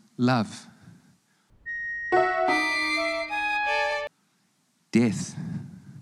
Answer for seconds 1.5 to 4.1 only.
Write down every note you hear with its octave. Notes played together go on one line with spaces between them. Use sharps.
A#6
F#4 E5
D#4 D6 B6 C7
E5
G#5 D#6
A4 D5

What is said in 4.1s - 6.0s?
death,